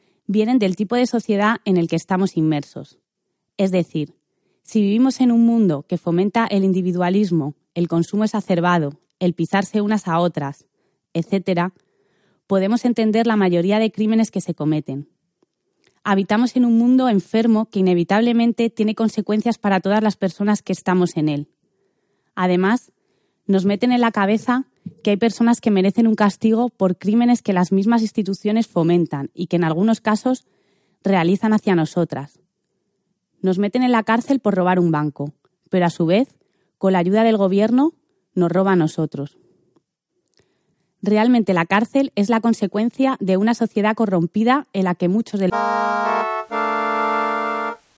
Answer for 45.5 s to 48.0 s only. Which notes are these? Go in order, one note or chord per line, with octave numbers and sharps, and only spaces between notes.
G#3 A#3 A#4
F#4 A4 E5
A3 D4 A#4 F5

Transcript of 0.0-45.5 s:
vienen del tipo de sociedad en el que estamos inmersos. Es decir, si vivimos en un mundo que fomenta el individualismo, el consumo exacerbado, el pisarse unas a otras, etc., podemos entender la mayoría de crímenes que se cometen. Habitamos en un mundo enfermo que inevitablemente tiene consecuencias para todas las personas que estamos en él. Además, nos meten en la cabeza que hay personas que merecen un castigo por crímenes que las mismas instituciones fomentan y que en algunos casos realizan hacia nosotras. Nos meten en la cárcel por robar un banco, pero a su vez, con la ayuda del gobierno, nos roba a nosotros. Realmente la cárcel es la consecuencia de una sociedad corrompida en la que muchos de